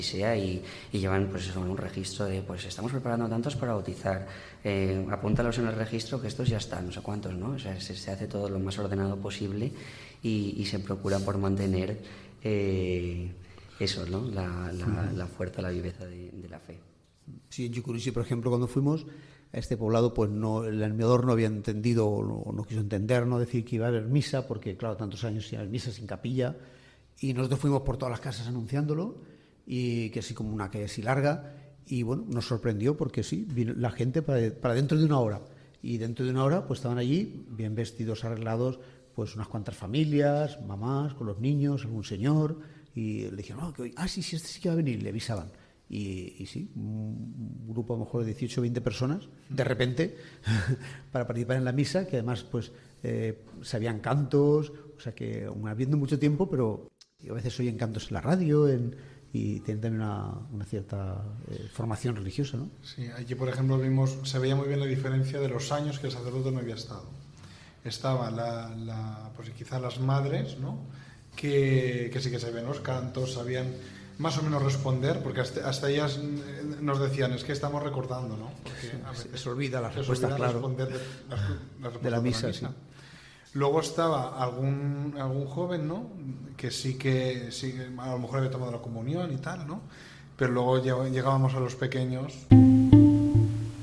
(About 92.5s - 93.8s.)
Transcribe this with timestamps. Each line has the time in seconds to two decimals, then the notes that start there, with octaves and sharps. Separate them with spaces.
92.51 A2 C4
92.92 A2 D4
93.34 A2